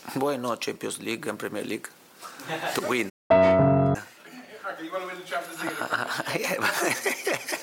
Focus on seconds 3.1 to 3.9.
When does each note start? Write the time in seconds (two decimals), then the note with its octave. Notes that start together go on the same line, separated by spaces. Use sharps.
3.30 F#2 E5
3.59 C#3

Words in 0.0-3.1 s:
Why not Champions League and Premier League to win?